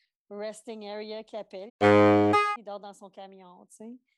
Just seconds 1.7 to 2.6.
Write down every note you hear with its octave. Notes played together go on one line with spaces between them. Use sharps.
G#2
G#4